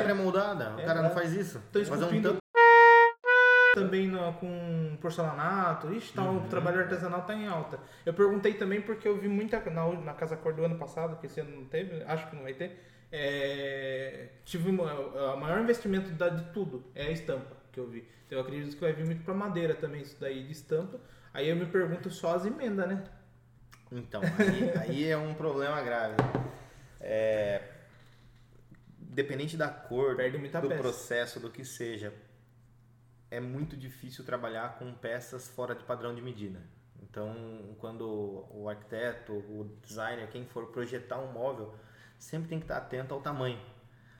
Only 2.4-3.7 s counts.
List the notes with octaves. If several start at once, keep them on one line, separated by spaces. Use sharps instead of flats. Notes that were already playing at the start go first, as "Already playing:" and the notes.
A#4
B4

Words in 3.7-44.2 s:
também no- com porcelanato. Ixi, tá, Uhum. o trabalho artesanal tá em alta. Eu perguntei também porque eu vi muita na, na Casa Cor do ano passado, que esse ano não teve, acho que não vai ter. É, tive uma, o maior investimento da- de tudo é a estampa que eu vi. Então eu acredito que vai vir muito pra madeira também, isso daí de estampa. Aí eu me pergunto só as emendas, né? Então, aí, aí é um problema grave. É, dependente da cor, do peça. processo, do que seja, é muito difícil trabalhar com peças fora de padrão de medida. Então, quando o arquiteto, o designer, quem for projetar um móvel, sempre tem que estar atento ao tamanho.